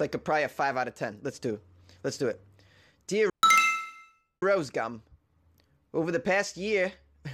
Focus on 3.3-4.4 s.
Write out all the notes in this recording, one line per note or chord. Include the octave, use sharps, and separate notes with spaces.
E6
C7
E7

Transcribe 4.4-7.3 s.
Rose Gum, over the past year,